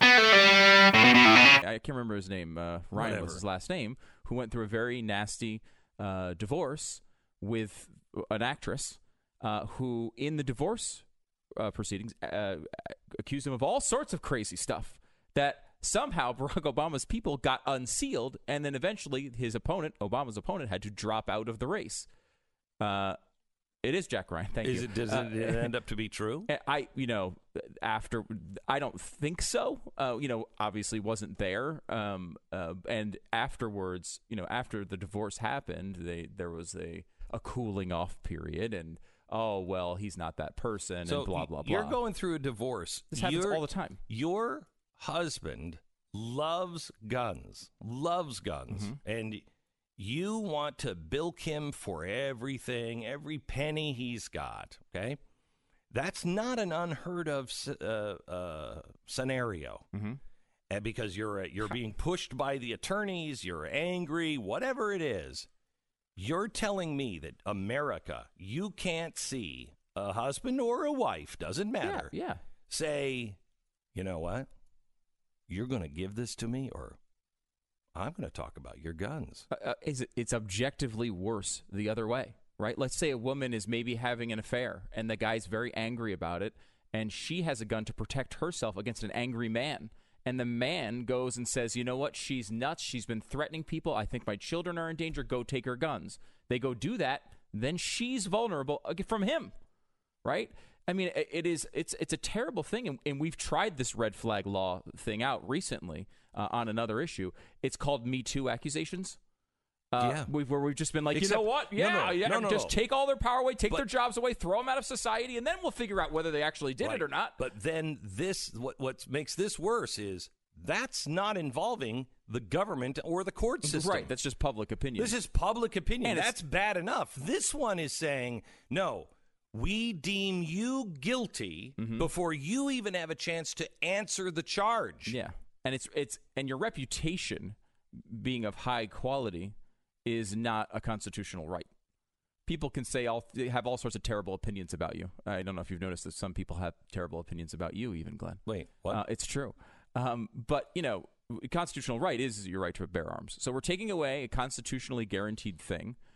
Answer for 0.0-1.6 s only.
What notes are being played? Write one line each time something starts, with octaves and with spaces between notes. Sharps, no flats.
B3
A3
G3
A2
B2
B2
A2
B2
C#3